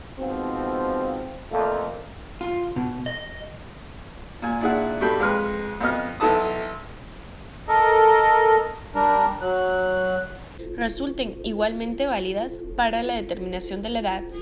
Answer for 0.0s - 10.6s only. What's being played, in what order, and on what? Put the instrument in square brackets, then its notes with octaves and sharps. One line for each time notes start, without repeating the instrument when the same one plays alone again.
[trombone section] G#2 B2 F3 C4
F2 A#2 F3 A3 A#3
[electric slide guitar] F4
B2
D#5
[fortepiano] A#2 G#5
A#2 D4 E4 G#4 F#5
G2 B2 G4 A4 G5 B5
F2 G#3 B4 F6
F2 B3 D#5 F6
B1 E4 A4 B4 A5 D#6
[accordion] A4 A#4 D#5
G3 D4 A#4
F#3 F#6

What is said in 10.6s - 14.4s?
resulten igualmente válidas para la determinación de la edad